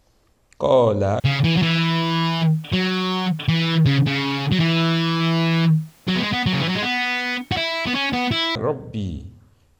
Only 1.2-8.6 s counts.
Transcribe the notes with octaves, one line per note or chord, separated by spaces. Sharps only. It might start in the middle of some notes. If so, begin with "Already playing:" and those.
C#3
E3
F#3
E3
F#3
E3
C#3
C#3
F#3
E3
F#3
B3
G#3
B3
F#3
C#3
E3
F#3
G#3
B3
F#4
E4
B3
C#4
B3
E4